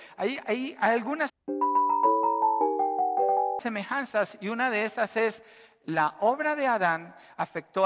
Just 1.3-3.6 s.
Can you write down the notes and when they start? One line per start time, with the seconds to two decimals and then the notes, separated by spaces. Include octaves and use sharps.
1.48 D4 G4 C5
1.61 B5
1.75 B5
1.89 A#5
2.03 E4 A4 C#5 B5
2.23 A#5
2.42 A5
2.61 D#4 G4 A#4 G#5
2.79 G5
2.98 F#5
3.17 G4 B4 D5 G5
3.29 G5
3.37 G#5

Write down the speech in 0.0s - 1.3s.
hay, hay algunas